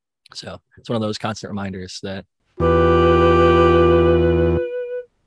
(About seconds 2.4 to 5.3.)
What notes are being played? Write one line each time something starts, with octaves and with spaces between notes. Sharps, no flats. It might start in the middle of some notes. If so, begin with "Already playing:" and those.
E2 F4 G4 B4